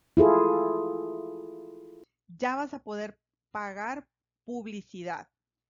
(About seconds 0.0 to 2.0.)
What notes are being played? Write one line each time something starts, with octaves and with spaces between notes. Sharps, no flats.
E4 F4 G#4 A4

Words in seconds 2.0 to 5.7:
Ya vas a poder pagar publicidad.